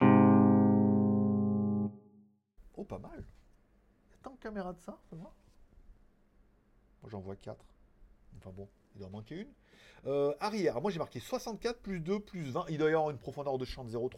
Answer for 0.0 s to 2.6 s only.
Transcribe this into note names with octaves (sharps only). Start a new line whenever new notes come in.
G#2 C3